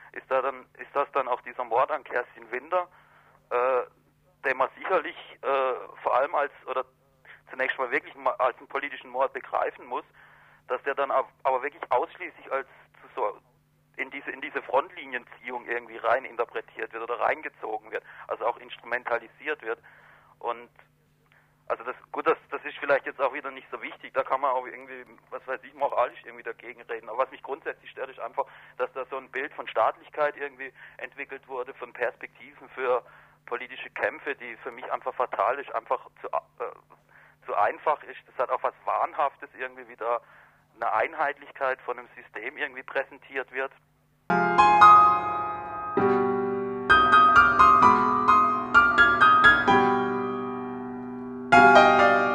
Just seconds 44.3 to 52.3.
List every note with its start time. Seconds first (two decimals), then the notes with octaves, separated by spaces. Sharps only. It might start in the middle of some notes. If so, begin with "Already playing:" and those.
Already playing: C3 F3 G#3 F5 G#5
44.58 G#5 C6
44.81 C6 D#6
45.97 B2 G3
46.90 D#6 G6
47.12 D#6 G6
47.36 D6 F6
47.59 C6 D#6
47.82 B2 G#3 B5 D6
48.28 C6 D#6
48.74 D6 F6
48.98 F6 G#6
49.21 D#6 G6
49.44 F6 G#6
49.67 B2 G3 G5 B5
51.52 B2 G3 F5 G#5
51.75 D#5 G5
51.99 D5 F5